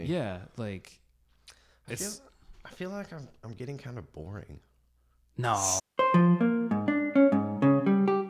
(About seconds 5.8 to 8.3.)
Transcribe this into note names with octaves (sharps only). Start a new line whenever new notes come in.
C5
F3
A#3
G#2
D4
C#4
G#2
C#3
G3
G4